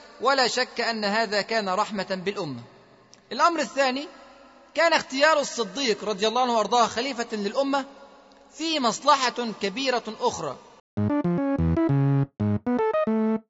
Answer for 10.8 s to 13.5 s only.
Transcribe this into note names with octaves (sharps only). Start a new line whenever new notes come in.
G#2
D4
F3
C#4
E2
E4
C#3
G#2
B3
A4
D#5
A3